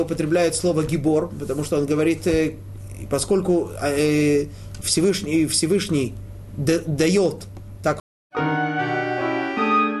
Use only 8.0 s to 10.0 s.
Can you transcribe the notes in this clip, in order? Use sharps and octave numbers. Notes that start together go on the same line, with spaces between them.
D#3 D4 A#4 F#5 D#6
B2 G4
C#4 E4 F#4
A3 D4 G#4 D#6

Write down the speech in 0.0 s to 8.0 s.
употребляет слово гибор, потому что он говорит, э, поскольку э, Всевышний, Всевышний дает так